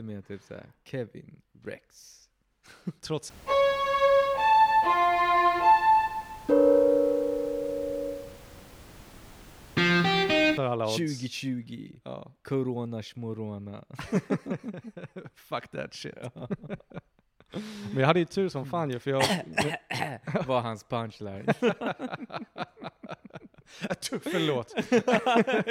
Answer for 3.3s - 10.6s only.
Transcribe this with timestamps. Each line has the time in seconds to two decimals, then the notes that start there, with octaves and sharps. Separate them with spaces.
3.49 C#5
4.37 A5
4.84 F4
5.63 A5
6.49 D4 A#4 B4 C#5
9.78 F3
10.05 G4
10.30 D#4